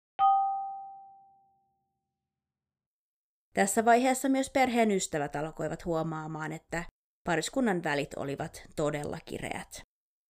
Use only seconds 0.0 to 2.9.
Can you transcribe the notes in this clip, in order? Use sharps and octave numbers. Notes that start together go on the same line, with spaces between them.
G5 D#6